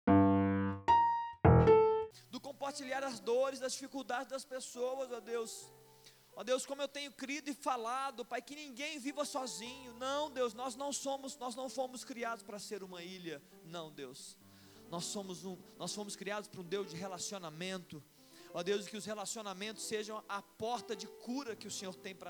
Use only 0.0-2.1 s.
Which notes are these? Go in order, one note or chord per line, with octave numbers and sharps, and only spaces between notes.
G2
A#5
E1
A4